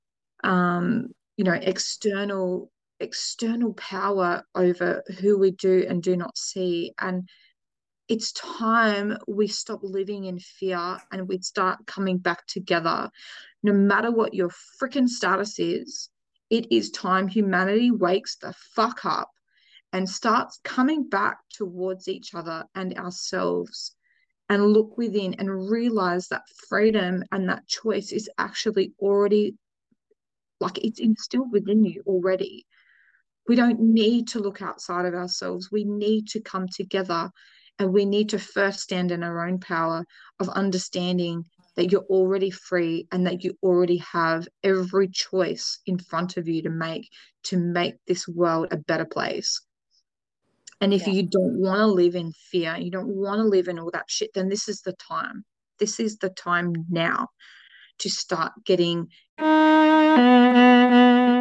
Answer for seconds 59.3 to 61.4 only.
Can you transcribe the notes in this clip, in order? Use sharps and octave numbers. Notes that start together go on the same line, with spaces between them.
D#4
B3
B3
B3